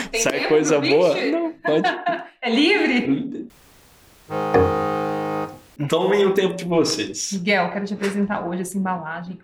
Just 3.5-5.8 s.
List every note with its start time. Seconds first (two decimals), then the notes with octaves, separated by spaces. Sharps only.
4.30 G#2 D#3
4.54 F#2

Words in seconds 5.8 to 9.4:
Tomem o tempo de vocês. Miguel, quero te apresentar hoje essa embalagem.